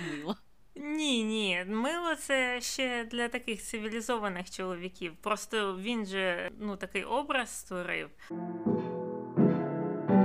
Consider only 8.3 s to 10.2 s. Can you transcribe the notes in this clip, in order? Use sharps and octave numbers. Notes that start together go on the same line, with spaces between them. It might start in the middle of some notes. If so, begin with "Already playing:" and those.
Already playing: A2 F3
E2 B2 G#3
D3 F3 G#3 B3 E4
B2 G3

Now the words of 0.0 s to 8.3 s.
мила. Ні, ні, мило це ще для таких цивілізованих чоловіків. Просто він же ну такий образ створив,